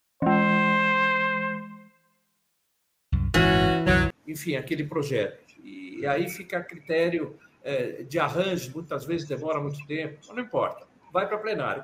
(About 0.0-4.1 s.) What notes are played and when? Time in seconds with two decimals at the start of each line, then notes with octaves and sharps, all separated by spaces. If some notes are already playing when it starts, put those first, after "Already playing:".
0.22 E3 G#3 C5
3.12 C2 F#2
3.34 D1 G1 E3 G#3 C#4 F#4
3.87 C2 F#2 D3 F#3